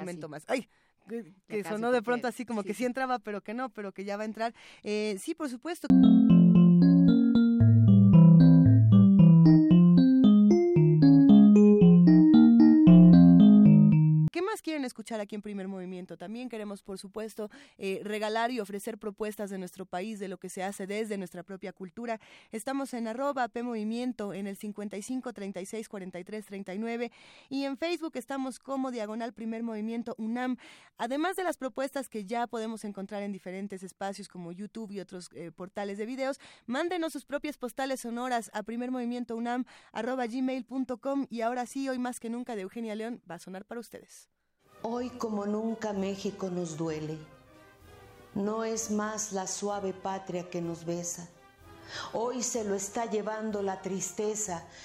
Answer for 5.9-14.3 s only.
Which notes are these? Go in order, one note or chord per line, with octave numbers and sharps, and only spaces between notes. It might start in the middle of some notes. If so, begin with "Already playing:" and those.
Already playing: F#3 C4
A3
F3
F3
C#4
A#3
A#3
A2
G3
E3
C4
A2
G3
E3
D#4
F3
C4
G#3
F4
D#3
C#4
G#3
G#4
F3
D#4
A#3
D#4
F3
C4
G#3
D#3
D#3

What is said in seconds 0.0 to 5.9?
momento más. ¡Ay! Que, sonó de pronto así como que sí entraba, pero que no, pero que ya va a entrar. Eh, sí, por supuesto.